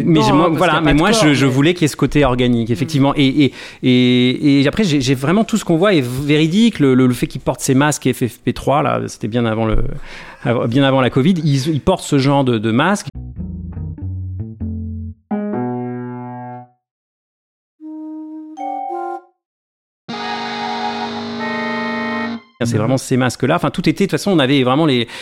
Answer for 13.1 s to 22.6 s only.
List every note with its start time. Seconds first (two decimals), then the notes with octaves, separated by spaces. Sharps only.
13.15 B1
13.36 A1 E2 F#3
13.76 A1 F2 A2 D#3
13.98 F#2 D4
14.39 A2
14.60 F2 A3
15.31 G#3
15.53 B2
17.80 D#4
18.57 D4 C#5 F#5 G5
18.90 F4
20.10 A#3 G#4 F#5 G#5 A#5
21.39 A4 D#5 C6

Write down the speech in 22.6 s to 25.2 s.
hein, c'est vraiment ces masques-là. Enfin, tout était. De toute façon, on avait vraiment les.